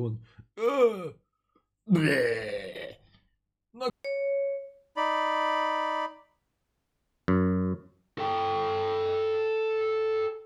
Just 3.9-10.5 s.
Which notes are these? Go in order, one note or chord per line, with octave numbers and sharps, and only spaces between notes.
C#5
D#4 D5 B5
F#2
A4 G5